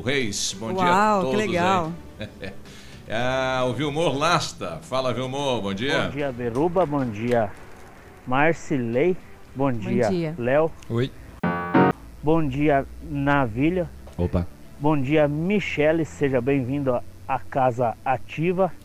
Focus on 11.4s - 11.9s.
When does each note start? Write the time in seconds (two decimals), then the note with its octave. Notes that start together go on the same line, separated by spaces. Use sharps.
11.43 F2
11.74 C#3 F#3 A#3 D#4